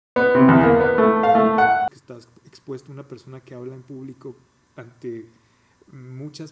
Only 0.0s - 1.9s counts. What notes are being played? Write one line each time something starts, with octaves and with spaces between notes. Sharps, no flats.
B3
C3
E2
A#3
B3
A3
F5
A3
F#5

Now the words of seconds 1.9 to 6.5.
que estás expuesto una persona que habla en público ante muchas